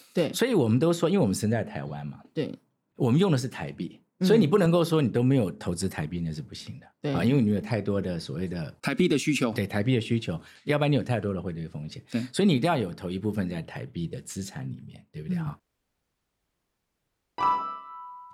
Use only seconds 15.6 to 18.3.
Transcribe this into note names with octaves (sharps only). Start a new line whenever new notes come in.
B5 D6 E6